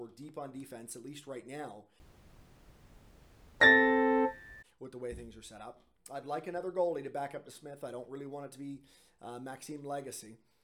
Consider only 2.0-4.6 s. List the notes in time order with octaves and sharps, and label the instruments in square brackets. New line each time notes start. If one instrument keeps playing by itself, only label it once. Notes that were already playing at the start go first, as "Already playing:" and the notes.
[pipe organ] C4 A4 [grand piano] A6 A#6